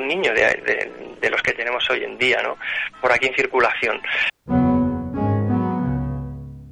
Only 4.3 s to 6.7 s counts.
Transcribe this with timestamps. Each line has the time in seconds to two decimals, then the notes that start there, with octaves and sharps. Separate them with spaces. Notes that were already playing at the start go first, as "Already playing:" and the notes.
4.49 F#1 E2 C#3 F#3 B3
5.15 G#1 G#2 G#3 C#4
5.48 F#3 B3
5.81 C#2 C#3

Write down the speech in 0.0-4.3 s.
un niño de los que tenemos hoy en día, ¿no? Por aquí en circulación.